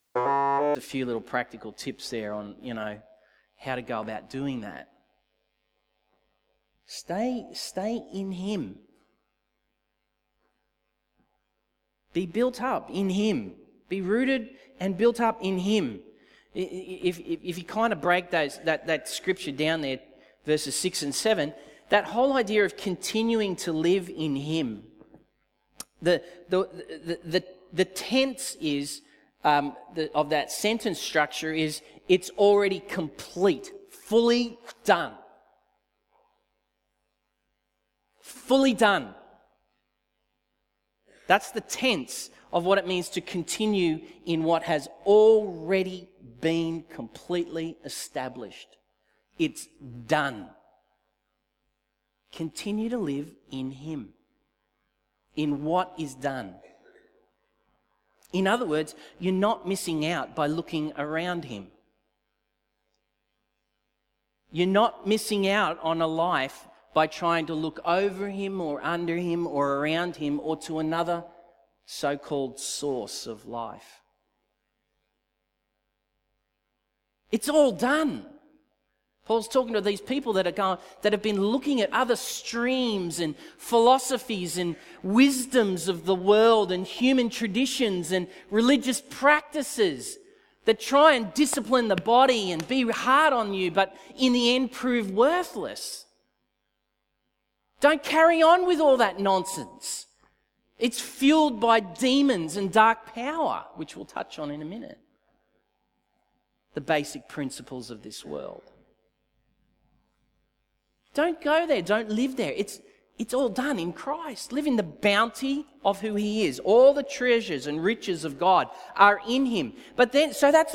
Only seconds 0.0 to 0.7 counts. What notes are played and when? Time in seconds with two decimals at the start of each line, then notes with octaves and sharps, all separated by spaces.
0.15 B2
0.26 C#3
0.59 D3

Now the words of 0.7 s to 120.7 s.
a few little practical tips there on, you know, how to go about doing that. Stay, stay in Him. Be built up in Him. Be rooted and built up in Him. If, if, if you kind of break those, that, that scripture down there, verses 6 and 7, that whole idea of continuing to live in Him, the, the, the, the, the tense is, um, the, of that sentence structure is, it's already complete, fully done. fully done. That's the tense of what it means to continue in what has already been completely established. It's done. Continue to live in Him, in what is done. In other words, you're not missing out by looking around Him. You're not missing out on a life by trying to look over him or under him or around him or to another so called source of life. It's all done. Paul's talking to these people that are going, that have been looking at other streams and philosophies and wisdoms of the world and human traditions and religious practices that try and discipline the body and be hard on you, but in the end prove worthless. Don't carry on with all that nonsense. It's fueled by demons and dark power, which we'll touch on in a minute. The basic principles of this world. Don't go there. Don't live there. It's, it's all done in Christ. Live in the bounty of who He is. All the treasures and riches of God are in Him. But then, so that's